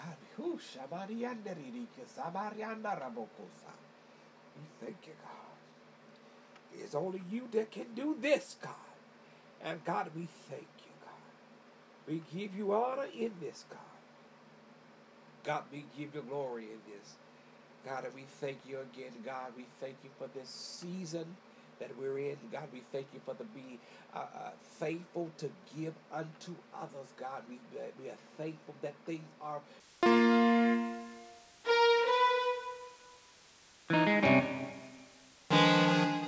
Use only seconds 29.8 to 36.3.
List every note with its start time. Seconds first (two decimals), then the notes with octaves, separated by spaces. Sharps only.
30.03 A#3 F4
31.68 A#4
32.08 B4
33.90 E3 D#4
34.07 G#3
34.23 G2 C3 G3 C#4
35.51 D#3 F3 G#3 D4 B4
35.87 G#4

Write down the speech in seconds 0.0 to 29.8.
God, who we thank you, God. It's only you that can do this, God. And God, we thank you, God. We give you honor in this, God. God, we give you glory in this. God, and we thank you again, God. We thank you for this season that we're in. God, we thank you for the be uh, uh, faithful to give unto others, God. We, we are thankful that things are